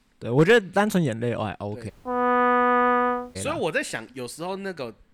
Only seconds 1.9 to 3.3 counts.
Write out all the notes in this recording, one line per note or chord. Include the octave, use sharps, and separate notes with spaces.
B3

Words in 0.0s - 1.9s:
对，我觉得单纯眼泪还 OK。